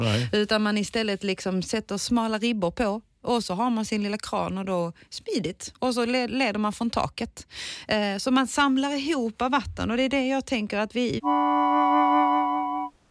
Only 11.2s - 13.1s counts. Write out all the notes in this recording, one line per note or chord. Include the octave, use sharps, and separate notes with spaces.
D4 F#5 B5 C#6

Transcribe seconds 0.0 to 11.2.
Nej. Utan man istället liksom sätter smala ribbor på. Och så har man sin lilla kran och då smidigt. Och så le- leder man från taket. Eh, så man samlar ihop av vatten och det är det jag tänker att vi,